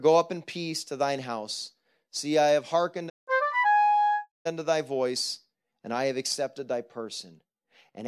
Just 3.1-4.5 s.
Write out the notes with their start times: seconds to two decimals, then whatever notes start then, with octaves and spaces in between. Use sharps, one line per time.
3.30 C5
3.41 D5
3.53 B5
3.65 G#5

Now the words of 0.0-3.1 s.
Go up in peace to thine house. See, I have hearkened